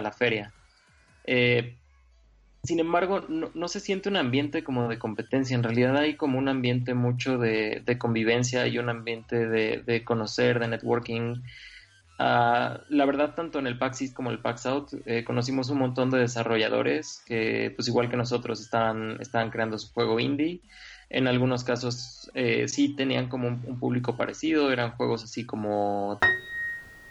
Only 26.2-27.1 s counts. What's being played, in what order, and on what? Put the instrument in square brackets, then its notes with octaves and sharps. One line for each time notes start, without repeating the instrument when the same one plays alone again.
[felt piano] A#6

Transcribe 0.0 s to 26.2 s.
a la feria. Eh, sin embargo, no, se siente un ambiente como de competencia, en realidad hay como un ambiente mucho de, convivencia y un ambiente de, conocer, de networking. Uh, la verdad, tanto en el PAX East como el PAX Out, eh, conocimos un montón de desarrolladores que, pues igual que nosotros, estaban, estaban creando su juego indie. En algunos casos eh, sí tenían como un, un, público parecido, eran juegos así como